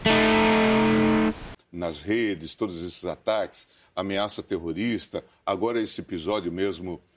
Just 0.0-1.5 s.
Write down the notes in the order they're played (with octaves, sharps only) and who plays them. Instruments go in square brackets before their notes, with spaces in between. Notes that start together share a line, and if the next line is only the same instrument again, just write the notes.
[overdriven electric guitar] A3 D#4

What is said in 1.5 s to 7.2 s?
nas redes, todos esses ataques, ameaça terrorista, agora esse episódio mesmo